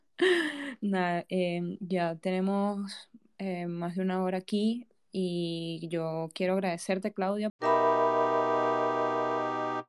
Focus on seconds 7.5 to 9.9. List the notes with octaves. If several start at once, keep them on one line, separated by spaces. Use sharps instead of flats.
B2 D#4 G4 A#4 E5 B5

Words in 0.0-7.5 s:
Nada, eh, ya tenemos eh, más de una hora aquí y yo quiero agradecerte, Claudia,